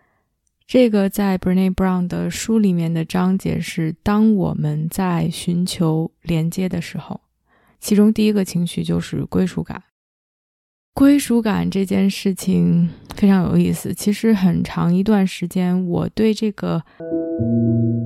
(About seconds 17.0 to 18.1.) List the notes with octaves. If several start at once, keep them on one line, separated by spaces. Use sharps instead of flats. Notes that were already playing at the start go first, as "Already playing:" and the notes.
Already playing: E3
E4
A#2
E4